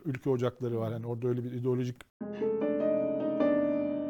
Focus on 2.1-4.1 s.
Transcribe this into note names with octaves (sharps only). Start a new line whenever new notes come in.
F1 G#3 G#4
C#3 A3 A4
F1 D4 D5
F1 D#4 D#5
C#3
C#3 D#4 D#5
E2 D4 D5